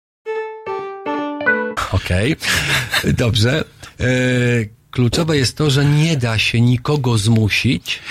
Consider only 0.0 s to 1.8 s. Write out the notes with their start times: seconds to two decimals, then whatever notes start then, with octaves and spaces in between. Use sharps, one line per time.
0.26 A4
0.66 G4 A4
1.06 D4 A4
1.41 D5
1.46 A3 B4